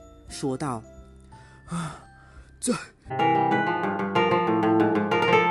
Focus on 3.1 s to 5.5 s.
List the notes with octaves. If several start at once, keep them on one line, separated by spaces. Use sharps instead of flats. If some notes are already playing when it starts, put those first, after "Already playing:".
Already playing: G#2 C3
E3 A#4
G3
G#2 B4
F3
G2
G2
F3 A#4
F3
A2
A2
G#2
G#2
F3 A#4
A#4
F3 A4